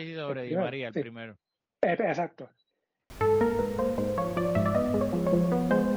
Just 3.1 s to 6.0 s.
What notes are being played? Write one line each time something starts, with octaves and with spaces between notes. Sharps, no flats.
G#2 A4
A#3 A#4
G#2 B4
A#3 C5
G#2 C5
F3 C#5
F3 D5
G#2 E5
D5
B3 D#5
G#3
C#5
F3
C#5
F3
B3
G#3 C5